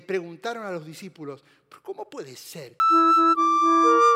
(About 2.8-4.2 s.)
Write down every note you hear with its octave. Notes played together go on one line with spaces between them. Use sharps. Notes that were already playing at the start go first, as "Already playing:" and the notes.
Already playing: E6
E4
E4
E4 D6
E4
A#4